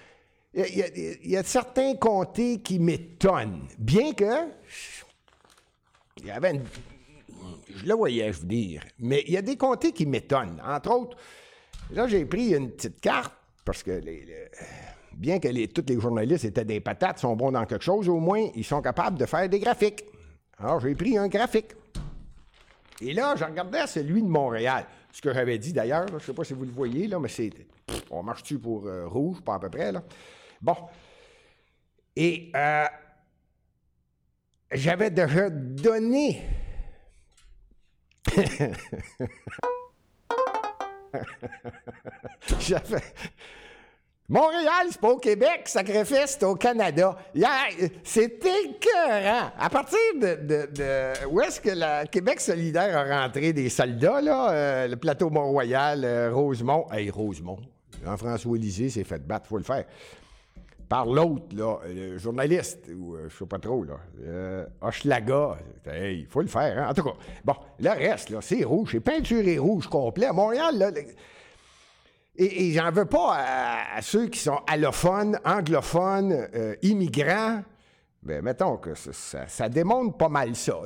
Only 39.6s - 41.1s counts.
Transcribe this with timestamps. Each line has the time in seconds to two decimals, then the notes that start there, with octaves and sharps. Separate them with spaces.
39.63 B4
40.31 A#4
40.38 C5
40.47 G4
40.54 A4
40.64 G#4
40.80 G4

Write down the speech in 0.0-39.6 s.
Il y a- il y a certains comtés qui m'étonnent. Bien que. Il y avait une- Je le voyais, dire. Mais il y a des comtés qui m'étonnent. Entre autres, là, j'ai pris une petite carte parce que bien que tous les journalistes étaient des patates, sont bons dans quelque chose, au moins, ils sont capables de faire des graphiques. Alors, j'ai pris un graphique. Et là, je regardais celui de Montréal. Ce que j'avais dit d'ailleurs, je ne sais pas si vous le voyez, là, mais c'est. On marche-tu pour euh, rouge, pas à peu près, là? Bon. Et euh, j'avais déjà donné.